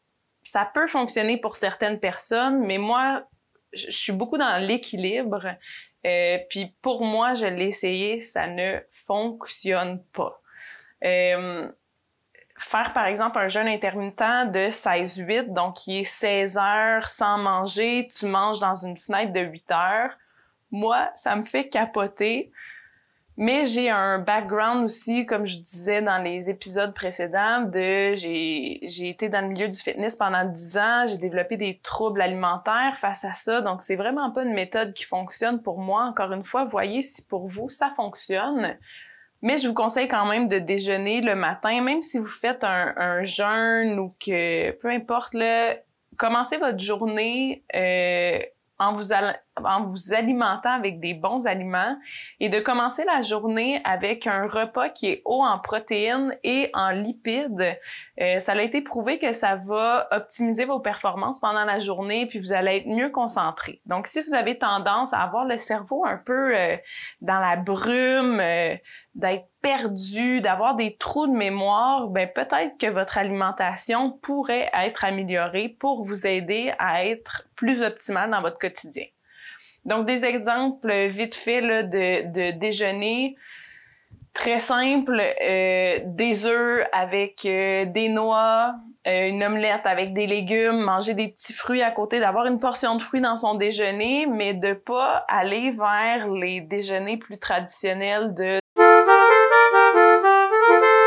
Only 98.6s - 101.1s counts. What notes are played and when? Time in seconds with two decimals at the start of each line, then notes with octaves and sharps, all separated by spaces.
98.78 F4 A4
99.07 G4 A#4
99.18 A#4
99.28 A4 C5
99.50 A#4 D5
99.72 G4 A#4
99.94 F4 A4
100.23 G4
100.51 A4
100.61 A#4
100.69 F4 A4
100.81 A4 C5